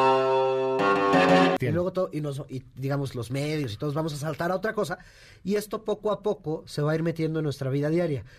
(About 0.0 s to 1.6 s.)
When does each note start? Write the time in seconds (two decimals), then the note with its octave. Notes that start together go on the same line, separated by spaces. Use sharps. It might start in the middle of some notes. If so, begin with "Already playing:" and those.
Already playing: C3
0.79 G2
0.96 G2
1.13 F2
1.29 F2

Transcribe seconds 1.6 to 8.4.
tiene. y luego to- y, nos, y digamos los medios y todos vamos a saltar a otra cosa y esto poco a poco se va a ir metiendo en nuestra vida diaria.